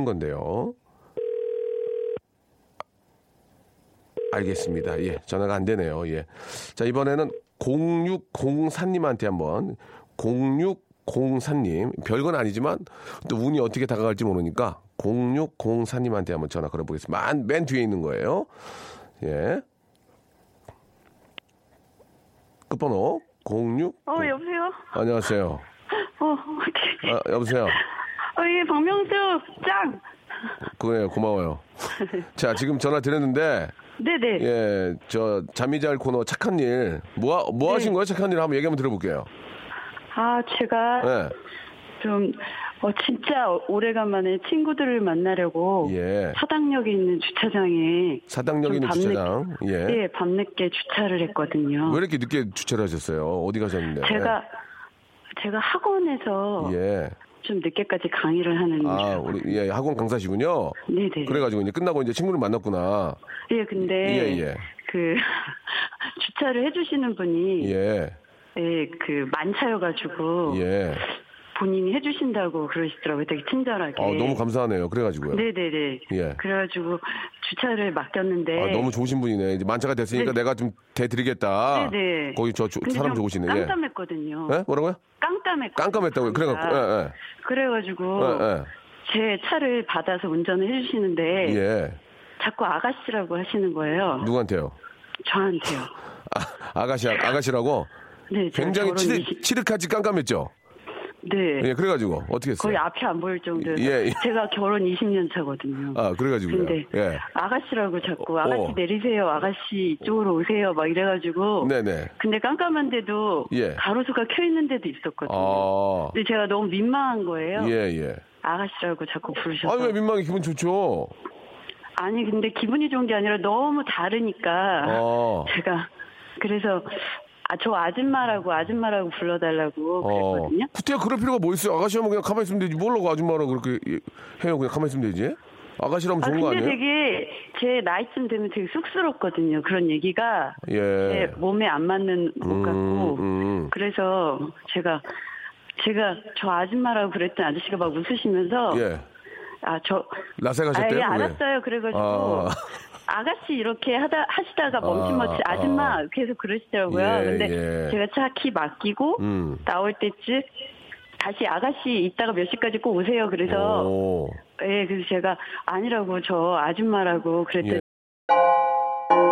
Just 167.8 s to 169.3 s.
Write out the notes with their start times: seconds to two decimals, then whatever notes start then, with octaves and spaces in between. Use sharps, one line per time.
168.29 C5 F5 G#5 C6
169.10 F4 C5 D#5 G#5 C6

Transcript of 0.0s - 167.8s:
건데요. 알겠습니다. 예, 전화가 안 되네요. 예. 자, 이번에는 0604님한테 한번, 0604님. 별건 아니지만 또 운이 어떻게 다가갈지 모르니까 0604님한테 한번 전화 걸어보겠습니다. 맨, 맨 뒤에 있는 거예요. 예. 끝번호 06. 어, 여보세요? 안녕하세요. 어, 오케이. 아, 여보세요. 어, 예, 박명수, 짱! 그거예요. 고마워요. 자, 지금 전화 드렸는데, 네네. 예, 저, 잠이 잘 코너 착한 일. 뭐, 하- 뭐 네. 하신 거예요? 착한 일 한번 얘기 한번 들어볼게요. 아, 제가 예, 좀, 어, 진짜 오래간만에 친구들을 만나려고 예. 사당역에 있는 주차장에 사당역 있는 주차장. 예. 예, 밤늦게 주차를 했거든요. 왜 이렇게 늦게 주차를 하셨어요? 어디 가셨는데? 제가 제가 학원에서 예. 좀 늦게까지 강의를 하는 아, 줄 우리, 예, 학원 강사시군요. 네네. 그래가지고 이제 끝나고 이제 친구를 만났구나. 예, 근데 예, 예. 그 주차를 해주시는 분이 예, 예, 그 만차여가지고 예. 본인이 해주신다고 그러시더라고요. 되게 친절하게. 아, 너무 감사하네요. 그래가지고요. 네네네. 예. 그래가지고 주차를 맡겼는데. 아, 너무 좋으신 분이네. 이제 만차가 됐으니까 네. 내가 좀 대드리겠다. 네네. 거기 저 조- 근데 사람 좀 좋으시네. 예. 깜깜했거든요. 예? 뭐라고요? 깜깜했거든요. 깜깜했다고요. 그래갖고, 예, 예. 그래가지고 예, 예. 제 차를 받아서 운전을 해주시는데 예. 자꾸 아가씨라고 하시는 거예요. 누구한테요? 저한테요. 아, 아가씨, 아가씨라고? 네, 굉장히 20 치르카지 깜깜했죠? 네. 예, 그래가지고, 어떻게 했어요? 거의 앞이 안 보일 정도로 예, 예. 제가 결혼 20년 차거든요. 아, 그래가지고요. 근데 예. 아가씨라고 자꾸 아가씨 어. 내리세요, 아가씨 이쪽으로 오세요, 막 이래가지고. 네네. 근데 깜깜한데도 예. 가로수가 켜 있는 데도 있었거든요. 아, 근데 제가 너무 민망한 거예요. 예, 예. 아가씨라고 자꾸 부르셔서. 아니, 왜 민망해? 기분 좋죠? 아니, 근데 기분이 좋은 게 아니라 너무 다르니까 어. 제가 그래서 아, 저 아줌마라고 아줌마라고 불러달라고 어. 그랬거든요. 그때 그럴 필요가 뭐 있어요? 아가씨 하면 그냥 가만히 있으면 되지. 뭘로 아줌마라고 그렇게 해요? 그냥 가만히 있으면 되지? 아가씨라면 아, 좋은 거 근데 아니에요? 되게 제 나이쯤 되면 되게 쑥스럽거든요. 그런 얘기가 예. 제 몸에 안 맞는 것 음, 같고. 음. 그래서 제가 제가 저 아줌마라고 그랬더니 아저씨가 막 웃으시면서 예. 아, 저 라세 아, 가셨대요? 예, 왜? 알았어요. 그래가지고 아. 아가씨 이렇게 하다 하시다가 멈칫멈칫 아, 아, 줌마 아. 계속 그러시더라고요. 예, 근데 예. 제가 차키 맡기고 음. 나올 때쯤 다시 아가씨 이따가 몇 시까지 꼭 오세요. 그래서 오. 예, 그래서 제가 아니라고 저 아줌마라고 그랬더니